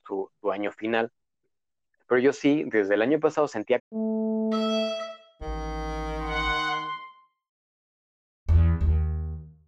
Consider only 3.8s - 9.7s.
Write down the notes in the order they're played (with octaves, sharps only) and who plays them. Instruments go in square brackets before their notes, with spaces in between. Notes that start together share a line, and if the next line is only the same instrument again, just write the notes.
[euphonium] A3
[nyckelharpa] E5
[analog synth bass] A1 [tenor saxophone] D#3
[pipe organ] F#5 [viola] C6
[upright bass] E2
D#2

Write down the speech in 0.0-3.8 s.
su, año final. Pero yo sí, desde el año pasado sentía